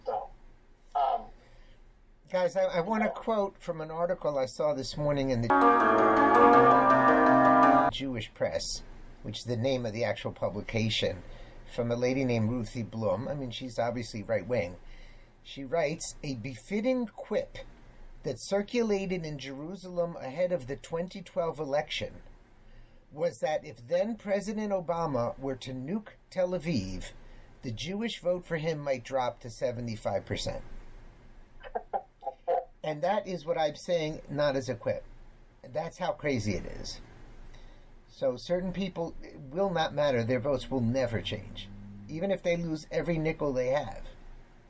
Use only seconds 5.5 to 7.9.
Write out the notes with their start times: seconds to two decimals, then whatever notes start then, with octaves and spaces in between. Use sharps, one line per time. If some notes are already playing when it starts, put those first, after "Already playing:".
Already playing: F#3 C#4 D#4
5.61 A#3
5.80 A2
5.98 F#3
6.17 C#4
6.35 A#3
6.53 C3
6.71 G3
6.90 C3
7.08 D#3
7.26 C3
7.45 G3
7.63 C#3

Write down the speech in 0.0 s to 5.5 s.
So. Um, Guys, I, I want to quote from an article I saw this morning in the